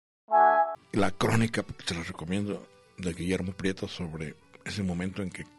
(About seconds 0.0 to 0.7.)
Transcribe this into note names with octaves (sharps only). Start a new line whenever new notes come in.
A3 D4 F#4 E5 G#5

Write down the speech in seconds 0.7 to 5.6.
la crónica, te la recomiendo, de Guillermo Prieto sobre ese momento en que